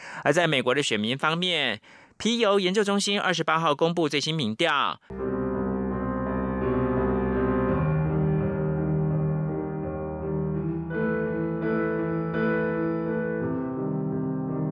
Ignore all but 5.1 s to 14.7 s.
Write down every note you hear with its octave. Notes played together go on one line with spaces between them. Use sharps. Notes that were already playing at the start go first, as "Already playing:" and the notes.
Already playing: C2
B2 G3 C4
C2
B2 G3 C4
C2
B2 G3 C4
C2
B2 G3 C4
D#2
D#3 G3
D#2
D#3 G3
D#2
D#3 G3
D#2
D#3 G3
E3
A3 E4 B4
E3
A3 E4 B4
E3
A3 E4 B4
E3
A3 E4 B4
C3
D#3 G3
C3
D#3 G3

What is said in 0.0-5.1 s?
而在美国的选民方面，皮尤研究中心二十八号公布最新民调。